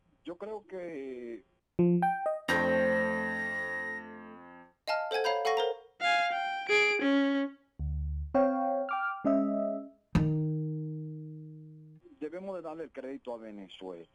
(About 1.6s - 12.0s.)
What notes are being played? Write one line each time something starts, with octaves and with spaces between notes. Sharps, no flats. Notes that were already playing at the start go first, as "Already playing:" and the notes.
F3
G5
D#5
F2 A3 C4 D4 G6 A#6
D#5 F5 G#5 A5 F6
A4 C5 F#5 G#5 G#6
C#5 F5 A#5 B5 G6
A4 F5 F#5 G#5 C#6 A#6
A#4 C5 A#5
F5 G#5
G5
G#4 D7
C#4
D2
C4 C#5 F5 G5
G5 D6 F6
G#3 C#4 D#5 E5
D#3 D#4